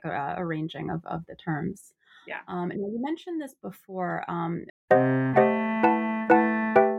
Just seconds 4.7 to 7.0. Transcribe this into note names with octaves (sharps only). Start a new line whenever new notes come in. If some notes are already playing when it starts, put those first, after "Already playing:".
C3 G4 C5 D#5 F#5
A3 G4 C5 D#5 F#5
E4 B4 F#5 A5
A3 E4 B4 F#5 A5
G4 B4 E5 G5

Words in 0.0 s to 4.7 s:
uh, arranging of, of the terms. Yeah. Um, and you mentioned this before, um,